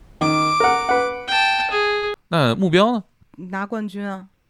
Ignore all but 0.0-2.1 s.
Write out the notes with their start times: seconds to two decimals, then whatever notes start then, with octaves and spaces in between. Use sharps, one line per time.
0.21 D#3 D6
0.60 A#4 F#5
0.89 B4 F#5
1.28 G5 A5
1.71 G#4